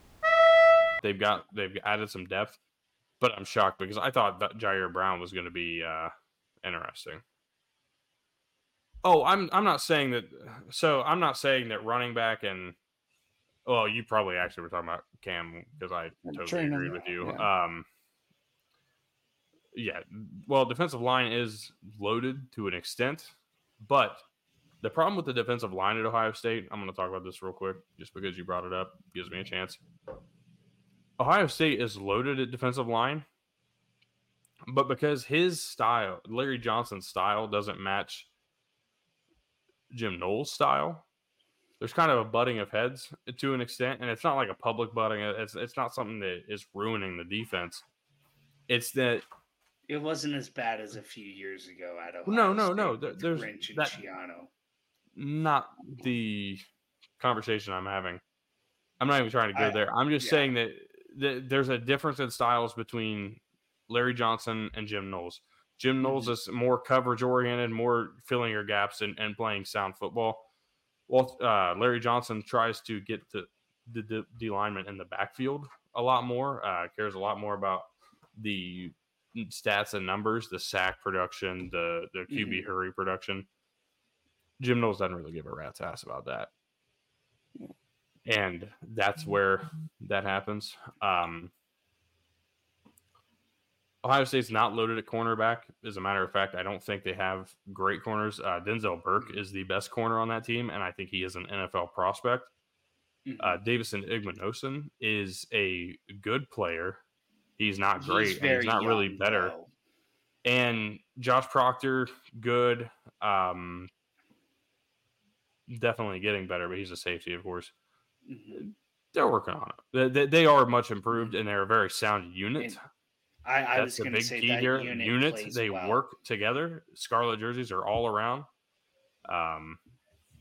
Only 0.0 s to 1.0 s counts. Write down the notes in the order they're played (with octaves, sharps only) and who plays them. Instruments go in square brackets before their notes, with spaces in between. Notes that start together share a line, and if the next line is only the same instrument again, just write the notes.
[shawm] E5